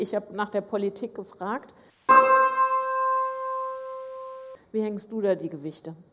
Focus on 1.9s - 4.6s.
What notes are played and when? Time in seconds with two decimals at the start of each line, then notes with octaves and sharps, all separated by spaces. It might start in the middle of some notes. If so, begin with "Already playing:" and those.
2.09 C5 E6